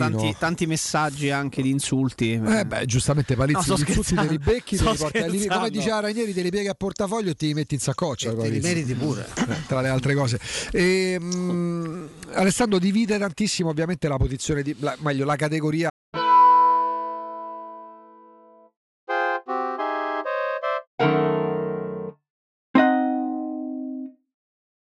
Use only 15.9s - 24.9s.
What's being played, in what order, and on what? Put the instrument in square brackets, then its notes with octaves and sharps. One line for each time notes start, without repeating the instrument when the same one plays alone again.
[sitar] A3 E4 B4
[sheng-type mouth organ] F4 G#4 C5 G5 C6
C4 F#4 G4
D#4 G4 G#4 E5 G#5 C6
C5 C#5 D#5
C5 D5 E5 C6
[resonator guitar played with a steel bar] F#2 D#3 F#3 A3 A#4 F#5
[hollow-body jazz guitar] C4 D#4 D#5 F#5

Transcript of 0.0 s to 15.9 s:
giochino. tanti, tanti messaggi anche di insulti. Eh beh, giustamente Palizzi, No, gli insulti te li becchi, te li come diceva Ranieri, te li pieghi a portafoglio e ti li metti in saccoccia. Te li meriti pure. Eh, tra le altre cose. E, mm, Alessandro divide tantissimo ovviamente la posizione, di, la, meglio la categoria